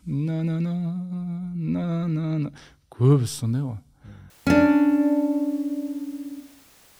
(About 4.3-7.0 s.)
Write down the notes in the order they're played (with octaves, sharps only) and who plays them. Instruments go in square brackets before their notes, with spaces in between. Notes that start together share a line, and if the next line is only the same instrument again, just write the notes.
[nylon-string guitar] C#4 D4